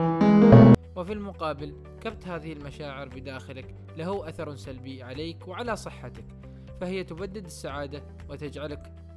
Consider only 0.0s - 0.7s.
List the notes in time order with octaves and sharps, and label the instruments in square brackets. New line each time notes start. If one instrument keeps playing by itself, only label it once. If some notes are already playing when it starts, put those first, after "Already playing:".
Already playing: [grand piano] E3
G#3
A#3
[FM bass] B2 [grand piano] A3